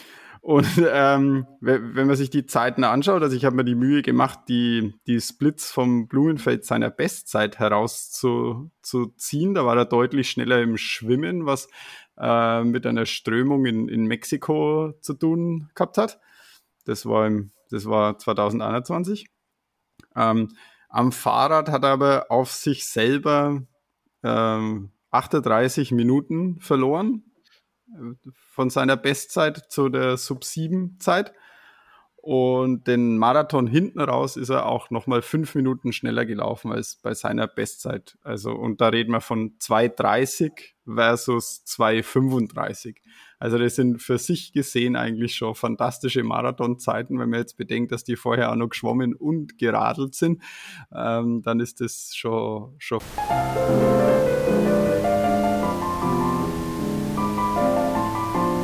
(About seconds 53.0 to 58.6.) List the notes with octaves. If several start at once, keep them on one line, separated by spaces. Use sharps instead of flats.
G#5
C2 F5 A5
A4 C5
C3 G#3 B3 E4
A4 C5
D5
D2 A4 C5
B4
D3 F3 G#3 B4
B4 D5
G#2 B4 D5
D5 F5
G#3 D4 D5 F5
F5 A5
F2 B5 D6
A5 C6
C3 F3 B3 B5 D6
A5 C6
E2
D3 G#3
G#2 B5 D6
B5 D6
F3 A3 C4 D5 F5
F5 A5
A2 A5 C6
B5 D6
F3 B3 D4 A5 C6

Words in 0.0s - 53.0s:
Und ähm, wenn man sich die Zeiten anschaut, also ich habe mir die Mühe gemacht, die, die Splits vom Blumenfeld seiner Bestzeit herauszuziehen. Da war er deutlich schneller im Schwimmen, was äh, mit einer Strömung in, in Mexiko zu tun gehabt hat. Das war, im, das war 2021. Ähm, am Fahrrad hat er aber auf sich selber ähm, 38 Minuten verloren von seiner Bestzeit zu der Sub-7-Zeit. Und den Marathon hinten raus ist er auch nochmal fünf Minuten schneller gelaufen als bei seiner Bestzeit. Also, und da reden wir von 2,30 versus 2,35. Also, das sind für sich gesehen eigentlich schon fantastische Marathonzeiten. Wenn man jetzt bedenkt, dass die vorher auch noch geschwommen und geradelt sind, ähm, dann ist das schon, schon